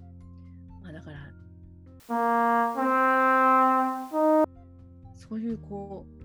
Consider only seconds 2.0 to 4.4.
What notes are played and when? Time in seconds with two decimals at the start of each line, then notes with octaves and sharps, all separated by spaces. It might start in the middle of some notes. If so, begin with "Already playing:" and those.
2.10 A#3
2.77 C4
4.13 D#4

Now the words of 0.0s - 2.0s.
まあ、だから